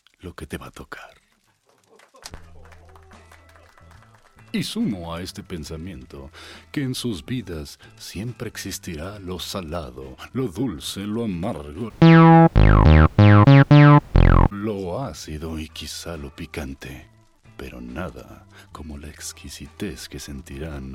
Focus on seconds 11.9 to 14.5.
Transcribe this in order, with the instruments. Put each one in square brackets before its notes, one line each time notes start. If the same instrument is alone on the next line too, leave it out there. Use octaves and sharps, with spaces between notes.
[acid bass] E3
G#1
D#2
G#2
C#3
D3
F1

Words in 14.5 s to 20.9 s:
lo ácido y quizá lo picante, pero nada como la exquisitez que sentirán